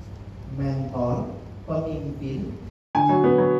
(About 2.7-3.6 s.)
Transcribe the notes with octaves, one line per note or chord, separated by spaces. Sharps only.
D3 G#5
F#3
B3
F#3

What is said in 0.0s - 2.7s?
mentor, pemimpin,